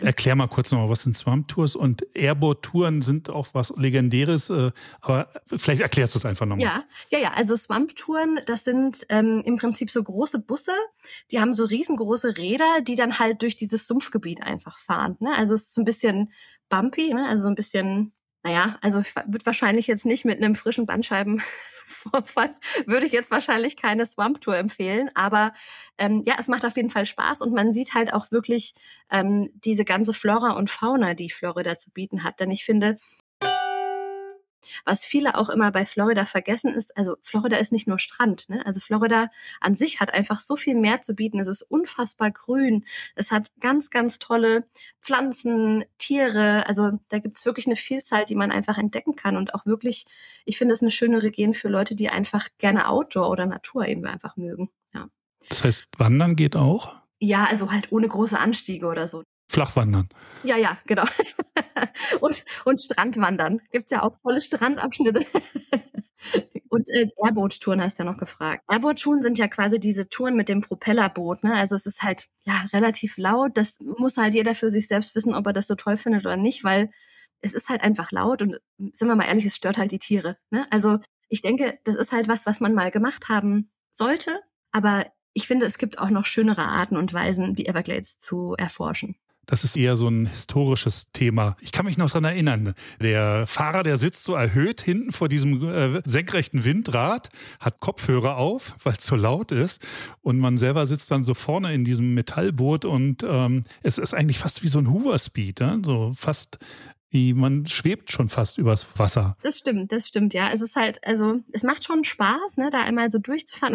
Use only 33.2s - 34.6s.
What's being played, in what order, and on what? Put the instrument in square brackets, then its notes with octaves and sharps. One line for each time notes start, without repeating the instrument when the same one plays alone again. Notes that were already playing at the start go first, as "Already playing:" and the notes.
[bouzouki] G4 F#5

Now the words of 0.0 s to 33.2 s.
Erklär mal kurz nochmal, was sind Swamp-Tours und Airboat-Touren sind auch was Legendäres, äh, aber vielleicht erklärst du es einfach nochmal. Ja, ja, ja, also Swamp-Touren, das sind ähm, im Prinzip so große Busse, die haben so riesengroße Räder, die dann halt durch dieses Sumpfgebiet einfach fahren. Ne? Also es ist so ein bisschen bumpy, ne? also so ein bisschen naja, also ich würde wahrscheinlich jetzt nicht mit einem frischen Bandscheiben Vorfall würde ich jetzt wahrscheinlich keine Swamp Tour empfehlen. Aber ähm, ja, es macht auf jeden Fall Spaß und man sieht halt auch wirklich ähm, diese ganze Flora und Fauna, die Florida zu bieten hat. Denn ich finde,